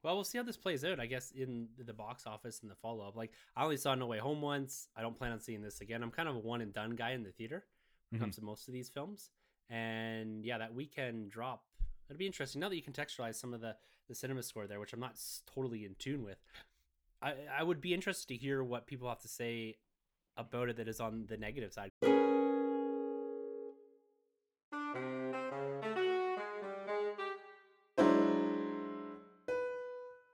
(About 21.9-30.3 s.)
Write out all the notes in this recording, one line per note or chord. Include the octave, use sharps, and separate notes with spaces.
C#4 G#4 A#4 B4
D4
C3
C4
C#3
A3
F#4
G#3
G3
G#3
G4
F#3 G#3 D4 E4 C5
B4